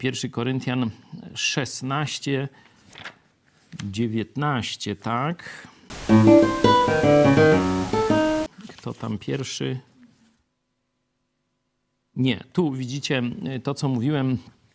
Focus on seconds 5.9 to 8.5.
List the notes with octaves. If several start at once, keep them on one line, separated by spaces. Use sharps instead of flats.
A2
D4
C5
B4
D#3
D3
C#3
D#3
F#2
A4
D#4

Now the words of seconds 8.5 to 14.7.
Kto tam pierwszy? Nie, tu widzicie y, to, co mówiłem.